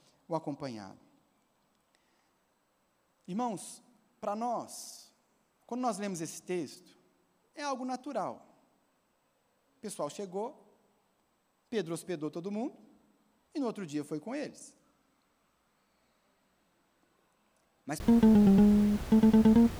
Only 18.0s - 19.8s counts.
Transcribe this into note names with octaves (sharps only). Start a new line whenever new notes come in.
A#3
A3
G#3
G3
G#3
A3
A3
A3
A3
A#3